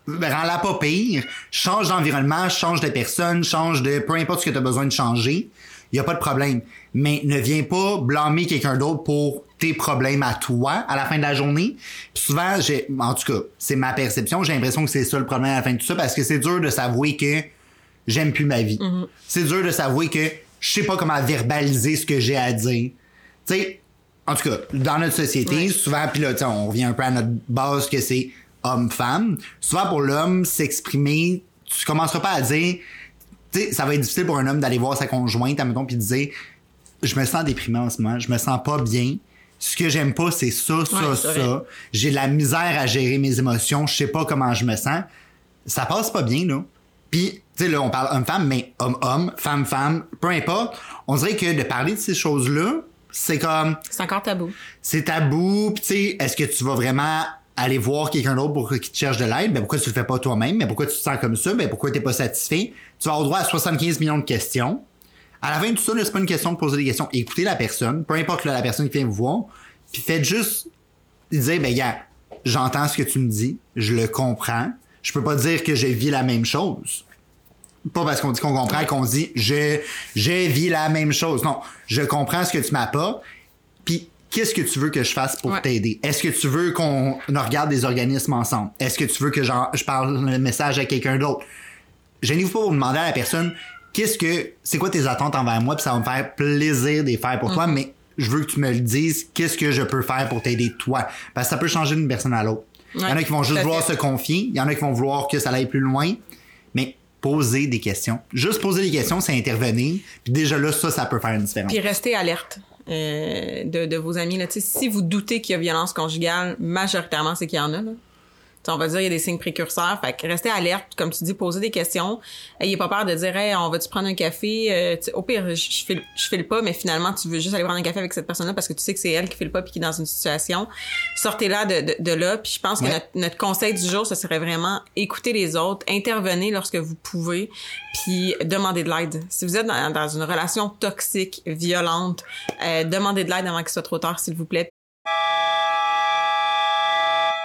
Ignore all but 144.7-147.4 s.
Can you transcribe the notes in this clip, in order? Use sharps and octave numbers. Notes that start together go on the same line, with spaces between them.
E5 G#5 D6